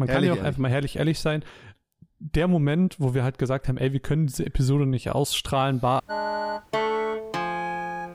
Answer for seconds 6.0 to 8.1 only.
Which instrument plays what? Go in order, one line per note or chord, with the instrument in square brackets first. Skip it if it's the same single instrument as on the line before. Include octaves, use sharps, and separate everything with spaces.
[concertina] G#3 D4 F#6
[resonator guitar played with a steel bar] A3 [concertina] D4 E5 C#6
[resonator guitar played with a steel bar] F3 [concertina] G#5